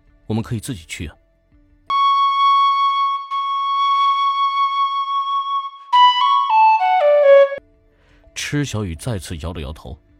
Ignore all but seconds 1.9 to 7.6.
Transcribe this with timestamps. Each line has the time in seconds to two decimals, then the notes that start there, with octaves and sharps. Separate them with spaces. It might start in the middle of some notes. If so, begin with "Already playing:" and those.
Already playing: C#6
3.30 C#6
5.92 B5
6.21 C#6
6.49 A5
6.79 F#5
7.00 D5
7.23 C#5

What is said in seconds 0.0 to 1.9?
我们可以自己去啊。”